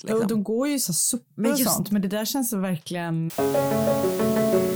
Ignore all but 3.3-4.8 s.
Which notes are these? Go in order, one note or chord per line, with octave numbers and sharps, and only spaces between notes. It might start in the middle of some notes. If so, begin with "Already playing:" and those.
C#3
C#4
A3
C#4
F#3
A3
A3
F#3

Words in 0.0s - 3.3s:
Liksom? och de går ju så suppor Men och just- sånt, men det där känns verkligen,